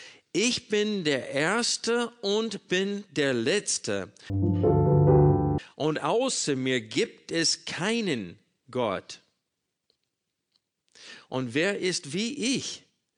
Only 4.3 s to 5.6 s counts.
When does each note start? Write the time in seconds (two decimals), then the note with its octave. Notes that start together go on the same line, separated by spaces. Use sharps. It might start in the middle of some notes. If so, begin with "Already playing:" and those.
Already playing: G2
4.42 F3
4.63 D2 F4 A4
4.86 D2 G4 B4
5.07 D2 G4 B4
5.29 D2